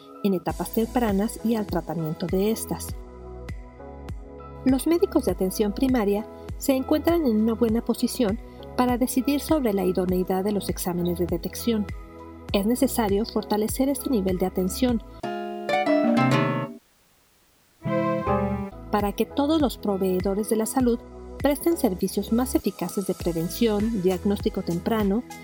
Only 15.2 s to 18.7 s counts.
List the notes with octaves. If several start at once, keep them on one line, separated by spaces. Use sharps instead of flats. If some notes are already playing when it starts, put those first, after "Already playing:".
G#3 F4
D5 F#5
D4 D#5 E5
A#3 D5
C3 F3 C4
C3 D#3 A3 B3 G4 C#5
C3 E3 G#3 E4 C5
D#2 B2 G3 G#3 G4 G#4 D5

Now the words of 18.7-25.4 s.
para que todos los proveedores de la salud presten servicios más eficaces de prevención, diagnóstico temprano,